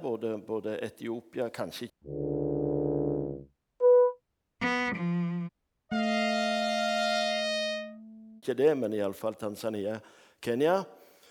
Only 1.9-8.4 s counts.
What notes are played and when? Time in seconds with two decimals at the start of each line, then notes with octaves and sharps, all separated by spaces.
2.05 C#2 D3
3.81 B4
4.62 B3
4.95 F3
5.92 A3 D#5 F5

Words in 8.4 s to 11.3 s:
ikke det, men iallfall Tanzania, Kenya